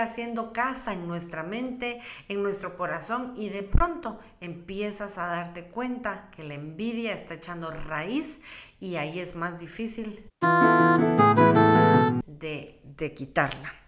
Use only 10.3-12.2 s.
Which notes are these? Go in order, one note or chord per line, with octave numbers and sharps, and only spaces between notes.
E3 F4
B3 E4 A4
E3
B3 E4 A4
A2 G#4
E3 G#3 B3 E4 B4
A2 A4
E3 G#3 B3 E4
B2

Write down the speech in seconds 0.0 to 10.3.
haciendo casa en nuestra mente, en nuestro corazón y de pronto empiezas a darte cuenta que la envidia está echando raíz y ahí es más difícil